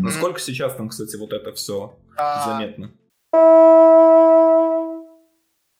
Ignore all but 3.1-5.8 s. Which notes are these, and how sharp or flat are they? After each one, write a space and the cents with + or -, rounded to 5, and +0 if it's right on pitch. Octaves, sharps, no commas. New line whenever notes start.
E4 -20